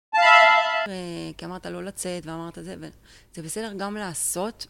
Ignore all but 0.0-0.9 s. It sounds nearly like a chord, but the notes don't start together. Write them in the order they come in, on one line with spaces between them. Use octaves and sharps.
A5 F5 B5 E5